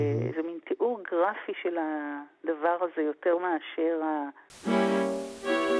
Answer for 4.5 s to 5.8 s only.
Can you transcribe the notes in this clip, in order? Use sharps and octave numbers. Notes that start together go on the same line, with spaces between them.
G3 A#3 C#4 E4 G4
B3 E4 G4 C#5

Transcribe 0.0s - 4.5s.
זה מין תיאור גרפי של הדבר הזה, יותר מאשר